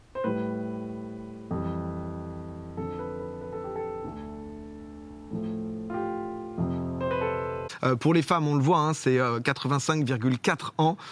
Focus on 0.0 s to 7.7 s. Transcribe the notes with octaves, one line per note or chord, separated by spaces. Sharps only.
C5
A2 G3 B4
F2 E3 G3
F2 D3 F3 A4
B4
B4
B4
A4
G4
A4
D2 D3 A3
A2 F3 A3
F4
G4
F2 C3 F3
C5
B4
A4